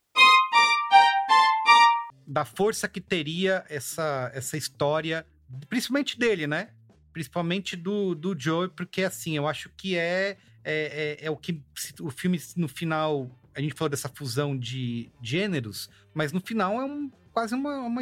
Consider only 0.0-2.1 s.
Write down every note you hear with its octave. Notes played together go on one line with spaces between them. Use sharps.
C6 D#6
A#5 D6
G5 A#5
A5 C6
A#5 D6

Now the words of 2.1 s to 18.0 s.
da força que teria essa, essa história, principalmente dele, né? Principalmente do, do Joe, porque assim, eu acho que é, é, é, é o que o filme no final. A gente falou dessa fusão de gêneros, mas no final é um quase uma, uma